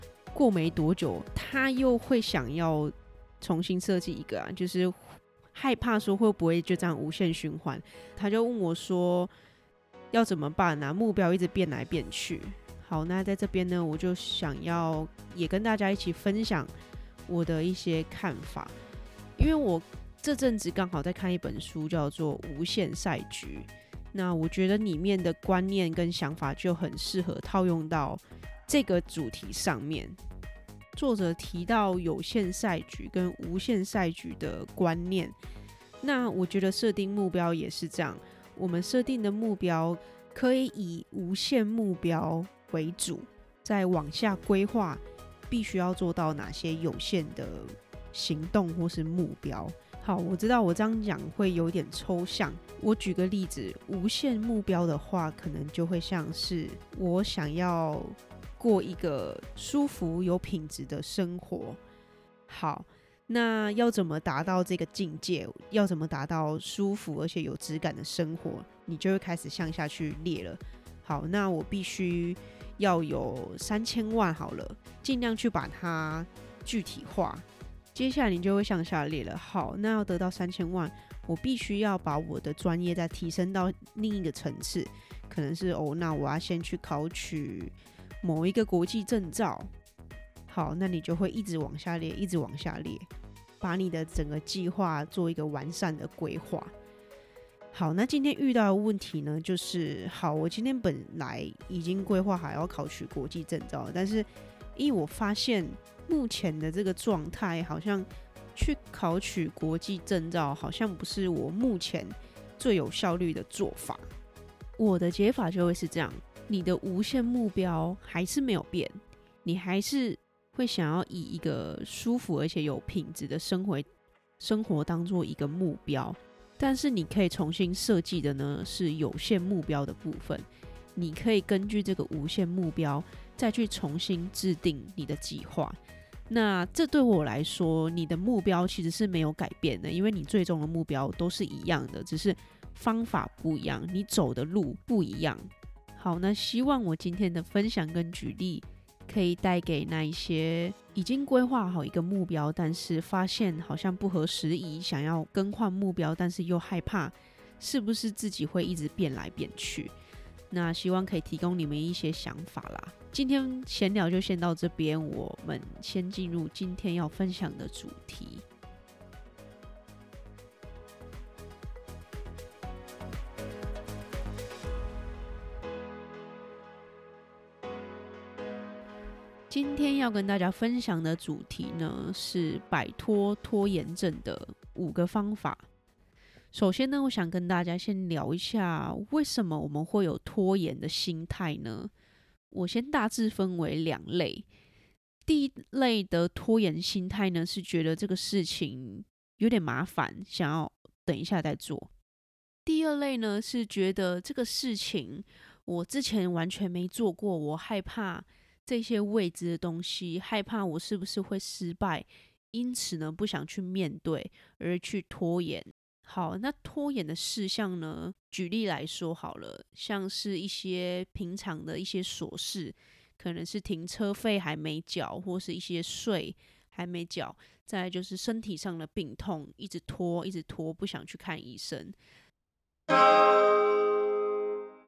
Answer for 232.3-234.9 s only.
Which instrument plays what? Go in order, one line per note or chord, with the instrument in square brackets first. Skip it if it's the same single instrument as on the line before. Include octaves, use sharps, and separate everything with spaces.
[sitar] G#3 C4 D#4